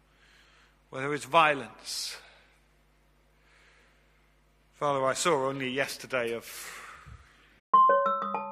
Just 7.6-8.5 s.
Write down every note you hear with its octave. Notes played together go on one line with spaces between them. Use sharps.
C6
C#5
E6
D#6
A5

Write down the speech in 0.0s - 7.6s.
where there is violence. Father, I saw only yesterday of